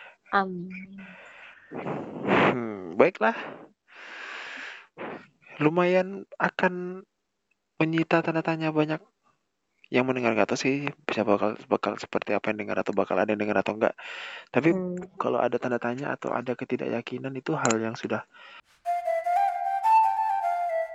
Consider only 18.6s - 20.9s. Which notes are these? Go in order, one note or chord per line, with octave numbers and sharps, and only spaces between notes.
F5
E5
F5
G5
F5
G5
A5
G5
A5
G5
F5
E5